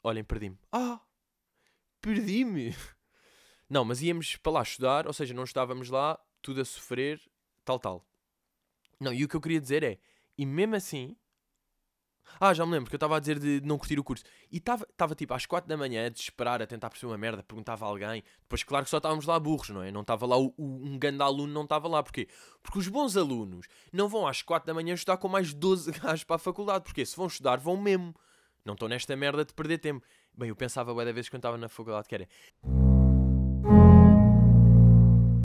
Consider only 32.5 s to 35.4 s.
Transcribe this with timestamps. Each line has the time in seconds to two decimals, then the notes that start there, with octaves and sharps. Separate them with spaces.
32.68 C2
33.66 F1 G#3
34.13 A#1